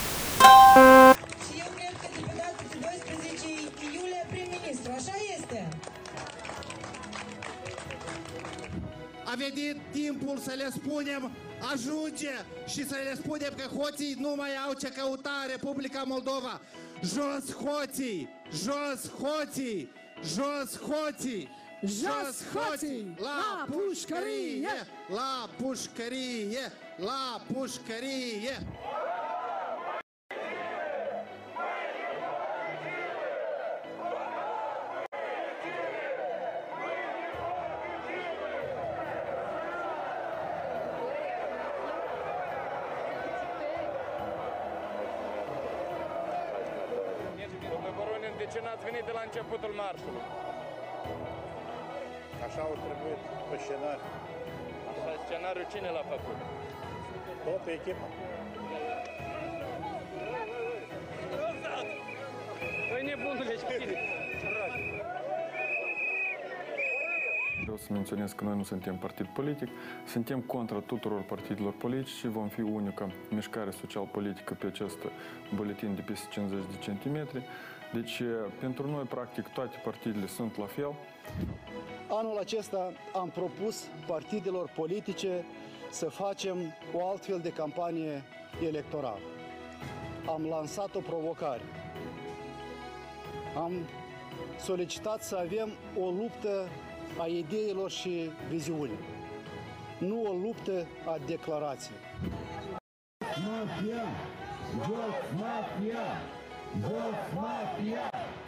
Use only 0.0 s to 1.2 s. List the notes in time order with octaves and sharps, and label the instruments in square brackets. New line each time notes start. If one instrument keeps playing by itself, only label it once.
[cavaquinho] C5 G5
[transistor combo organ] C4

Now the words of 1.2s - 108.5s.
și eu cred că de pe data de 12 iulie prim-ministru. Așa este? A venit timpul să le spunem ajunge și să le spunem că hoții nu mai au ce căuta în Republica Moldova. Jos hoții! Jos hoții! Jos hoții! Jos hoții! La pușcărie! La pușcărie! La pușcărie! Domnule Boronin, de ce n-ați venit de la începutul marșului? Așa au trebuit pe scenariu. Așa, scenariul cine l-a făcut? Tot echipa. Păi nebunule, știți? Vreau să menționez că noi nu suntem partid politic, suntem contra tuturor partidelor politice și vom fi unica mișcare social-politică pe acest buletin de peste 50 de centimetri. Deci, pentru noi, practic, toate partidele sunt la fel. Anul acesta am propus partidelor politice să facem o altfel de campanie electorală. Am lansat o provocare. Am solicitat să avem o luptă a ideilor și viziunii, nu o luptă a declarației. Mafia! Jos mafia! Jos mafia!